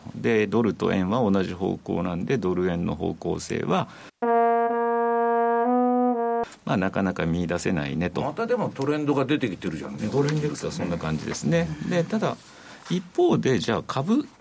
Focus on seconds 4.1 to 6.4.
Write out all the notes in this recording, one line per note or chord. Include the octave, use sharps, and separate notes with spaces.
A#3
A#3
B3
A#3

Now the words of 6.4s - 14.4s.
まあ、なかなか見出せないねと。またでもトレンドが出てきてるじゃんね。ドルインデックスはそんな感じですね。で、ただ、一方で、じゃあ株っ